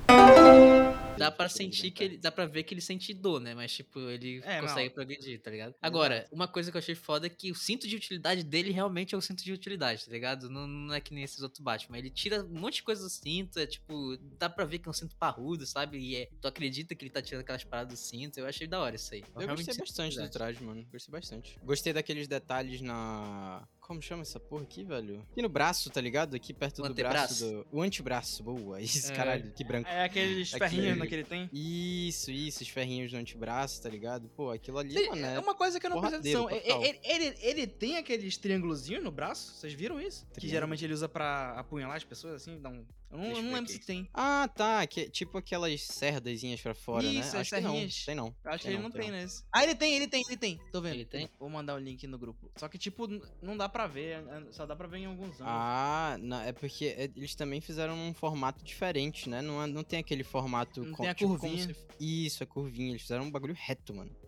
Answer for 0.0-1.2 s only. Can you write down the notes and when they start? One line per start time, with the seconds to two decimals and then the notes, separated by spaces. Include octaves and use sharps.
0.09 B3
0.18 G4
0.27 C5
0.36 E4
0.45 C4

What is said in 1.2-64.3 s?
dá pra sentir que ele. Dá pra ver que ele sente dor, né? Mas, tipo, ele É, consegue não. progredir, tá ligado? Agora, uma coisa que eu achei foda é que o cinto de utilidade dele realmente é o cinto de utilidade, tá ligado? Não, não é que nem esses outros Batman. Ele tira um monte de coisa do cinto, é tipo, dá pra ver que é um cinto parrudo, sabe? E é, tu acredita que ele tá tirando aquelas paradas do cinto. Eu achei da hora isso aí. Eu Realmente gostei sinto bastante do traje, mano. Gostei bastante. Gostei daqueles detalhes na. Como chama essa porra aqui, velho? Aqui no braço, tá ligado? Aqui perto O do braço do. O antebraço, boa. Isso, É. caralho, que branco. É aqueles Aquele- ferrinhos né, que ele tem. Isso, isso, os ferrinhos no antebraço, tá ligado? Pô, aquilo ali, mano, é é. uma coisa que eu não prestei atenção. Ele, ele, ele tem aqueles triângulozinhos no braço? Vocês viram isso? Que Triângulo? geralmente ele usa pra apunhalar as pessoas, assim, dá um... Eu não, eu não lembro se tem. Ah, tá. Que, tipo aquelas cerdazinhas pra fora, Isso, né? as Acho que não. Tem não. Eu acho que ele não, tem tem nesse. Ah, ele tem, ele tem, ele tem. Tô vendo. Ele tem? Vou mandar o link no grupo. Só que, tipo, não dá pra ver. é- Só dá pra ver em alguns ângulos. Ah, não, é porque é- eles também fizeram um formato diferente, né? Não, é- não tem aquele formato. Não com- tem a tipo, curvinha. se- Isso, a curvinha. Eles fizeram um bagulho reto, mano.